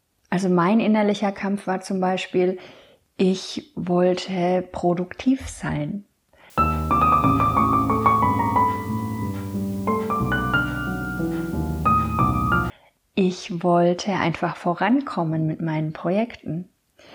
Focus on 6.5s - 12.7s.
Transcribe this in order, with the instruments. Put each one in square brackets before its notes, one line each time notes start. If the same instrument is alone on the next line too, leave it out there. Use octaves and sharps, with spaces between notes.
[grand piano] D#2 E6
D#2 D6
D#6
D6
A1 D6
D6
A2 C#6
D6
A3 C#6
C#6
G2 B5
A#5
A3 B5
A2
G2
G3
A3 C6
D6
B1
F#6
D3 F6
F#3
E3
D#2
A2 D#6
B1 D6
F3 F6